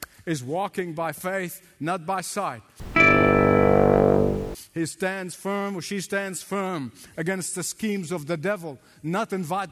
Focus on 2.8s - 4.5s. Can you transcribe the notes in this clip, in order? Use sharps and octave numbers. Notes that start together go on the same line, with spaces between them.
G1 E4 D5